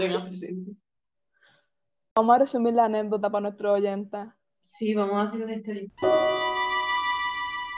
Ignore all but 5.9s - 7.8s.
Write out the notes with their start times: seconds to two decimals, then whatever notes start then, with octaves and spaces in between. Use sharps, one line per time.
6.02 F#4 D#5 B5 D6